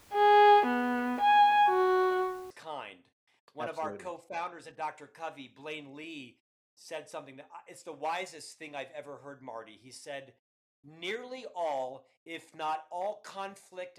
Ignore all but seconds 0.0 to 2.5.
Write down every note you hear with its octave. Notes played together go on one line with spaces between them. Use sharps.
G#4
B3
G#5
F#4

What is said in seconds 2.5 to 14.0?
kind. One of our co-founders at Dr. Covey, Blaine Lee, said something that it's the wisest thing I've ever heard, Marty. He said, nearly all, if not all conflict